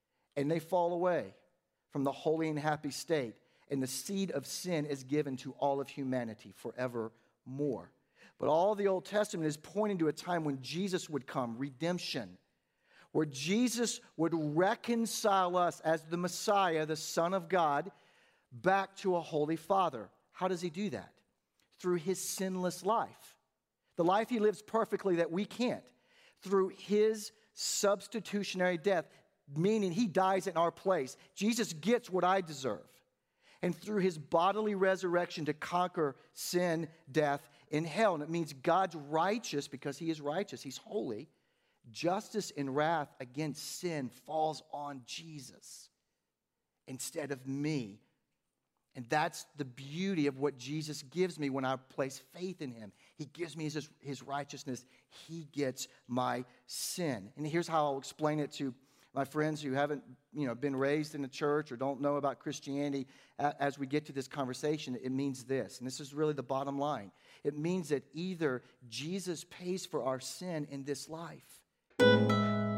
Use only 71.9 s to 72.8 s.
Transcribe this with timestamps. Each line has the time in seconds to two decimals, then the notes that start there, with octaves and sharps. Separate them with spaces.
71.99 A2 G#3 C4 G#4 B4
72.29 G#3 E5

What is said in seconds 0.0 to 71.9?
And they fall away from the holy and happy state and the seed of sin is given to all of humanity forevermore. But all the Old Testament is pointing to a time when Jesus would come, redemption, where Jesus would reconcile us as the Messiah, the Son of God, back to a holy Father. How does he do that? Through his sinless life. The life he lives perfectly that we can't. Through his substitutionary death, meaning he dies in our place. Jesus gets what I deserve and through his bodily resurrection to conquer sin, death, and hell. And it means God's righteous because he is righteous, he's holy. Justice and wrath against sin falls on Jesus instead of me. And that's the beauty of what Jesus gives me when I place faith in him. He gives me his, his righteousness, he gets my sin. And here's how I'll explain it to my friends who haven't you know, been raised in the church or don't know about Christianity, as we get to this conversation, it means this. And this is really the bottom line it means that either Jesus pays for our sin in this life